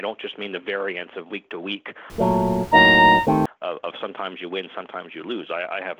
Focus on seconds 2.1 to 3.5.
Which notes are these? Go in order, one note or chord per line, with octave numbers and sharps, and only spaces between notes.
A#2 F#3 A3
A2 F#3 A#3 D#4 A#5
D#3 A3 C4 G4